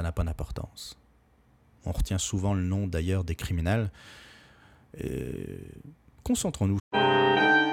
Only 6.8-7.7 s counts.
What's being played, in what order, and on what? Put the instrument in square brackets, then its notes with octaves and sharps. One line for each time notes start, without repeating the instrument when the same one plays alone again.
[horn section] G2 C3 G#3 G5 A#5
D3 D#4 G5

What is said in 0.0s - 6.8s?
n'a pas d'importance. On retient souvent le nom d'ailleurs des criminels. Concentrons-nous